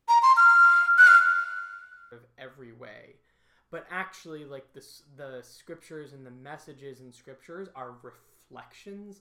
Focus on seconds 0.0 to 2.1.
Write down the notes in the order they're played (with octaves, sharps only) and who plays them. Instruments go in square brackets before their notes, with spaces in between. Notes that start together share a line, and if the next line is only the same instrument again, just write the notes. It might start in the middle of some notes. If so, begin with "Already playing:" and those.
[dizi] A#5
C6
F6
F#6
F6